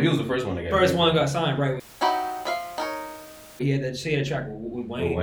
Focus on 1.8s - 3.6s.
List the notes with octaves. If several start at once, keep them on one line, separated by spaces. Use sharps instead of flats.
F#3 D#4 E4 F#4 G4
F3 E5 F5
D#4 A#4 C#5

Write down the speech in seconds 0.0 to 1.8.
He was the first one to get First one got signed right.